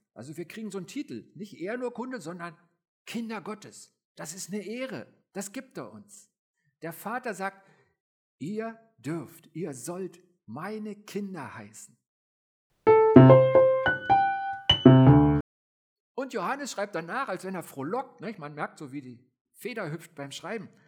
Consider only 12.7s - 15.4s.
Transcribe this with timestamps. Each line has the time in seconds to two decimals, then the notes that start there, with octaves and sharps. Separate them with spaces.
12.87 A4
13.16 C3
13.30 C5
13.55 C5
13.86 F#6
14.10 G5
14.70 F#7
14.85 C3
15.07 D2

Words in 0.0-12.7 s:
Also wir kriegen so einen Titel, nicht eher nur Kunde, sondern Kinder Gottes. Das ist eine Ehre, das gibt er uns. Der Vater sagt, ihr dürft, ihr sollt meine Kinder heißen.